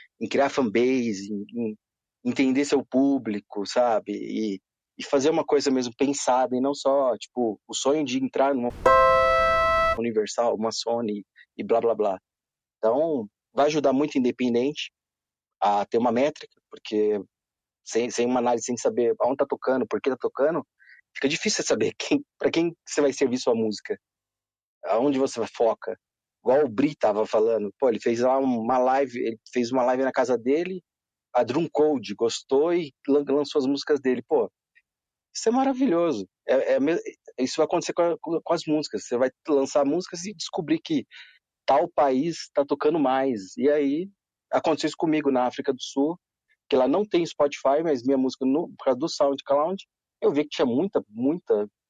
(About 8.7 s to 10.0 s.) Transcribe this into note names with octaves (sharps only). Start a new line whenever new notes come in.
C5 E5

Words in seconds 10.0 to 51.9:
Universal, uma Sony e blá blá blá. Então, vai ajudar muito independente a ter uma métrica, porque sem, sem uma análise, sem saber aonde tá tocando, por que tá tocando, fica difícil saber quem, para quem você vai servir sua música, aonde você foca. Igual o Bri tava falando, pô, ele fez lá uma live, ele fez uma live na casa dele, a Drum Code gostou e lançou as músicas dele, pô. Isso é maravilhoso. É, é, isso vai acontecer com, a, com, as músicas. Você vai lançar músicas e descobrir que tal país está tocando mais. E aí Aconteceu isso comigo na África do Sul, que lá não tem Spotify, mas minha música no, por causa do SoundCloud, eu vi que tinha muita, muita